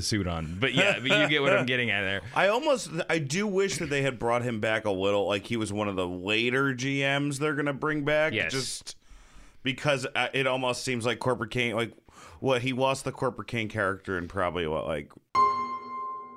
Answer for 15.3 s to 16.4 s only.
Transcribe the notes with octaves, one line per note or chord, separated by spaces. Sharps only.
C6